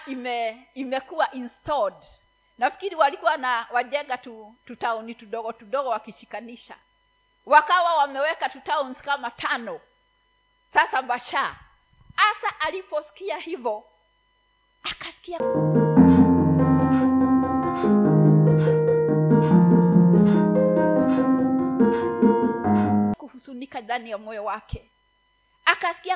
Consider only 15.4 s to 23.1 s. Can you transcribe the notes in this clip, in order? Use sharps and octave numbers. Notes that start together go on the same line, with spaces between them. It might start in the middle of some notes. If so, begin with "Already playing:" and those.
Already playing: A#3 C5
D#3
A#3
F2
F2
D#3
C4
C4
C4
C4
C4
F4
G#3
D#3
D#3
A#4
A#4
A#4
D#3
A#3
F3
A#3
F3
G#3
D#4
C5
D#4
C4
C4
C4
F4
A#3
F4
A#3
A#3
G#2
G#2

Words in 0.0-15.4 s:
ime imekuwa installed. Nafikiri walikuwa na wajenga tu tutauni tudogo tudogo wakishikanisha. Wakawa wameweka tu kama tano. Sasa basha hasa aliposikia hivyo akasikia